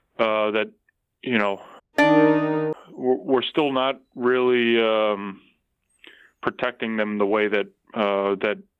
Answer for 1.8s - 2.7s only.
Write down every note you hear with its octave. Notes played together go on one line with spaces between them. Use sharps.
D#3 D4 D#4 D5